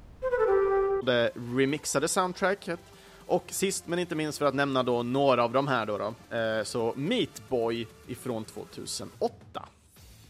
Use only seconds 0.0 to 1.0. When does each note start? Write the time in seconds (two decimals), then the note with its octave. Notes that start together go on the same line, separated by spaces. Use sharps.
0.22 C5
0.31 B4
0.39 A4
0.47 G4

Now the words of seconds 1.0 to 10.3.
det remixade soundtracket. Och sist men inte minst för att nämna då några av de här då, då så Meat Boy ifrån 2008.